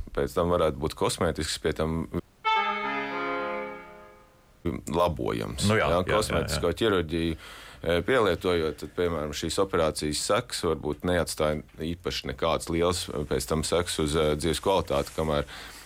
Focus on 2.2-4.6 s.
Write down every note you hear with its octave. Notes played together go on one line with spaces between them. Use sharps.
A4
G#3 G#4
C#3
F3
G#3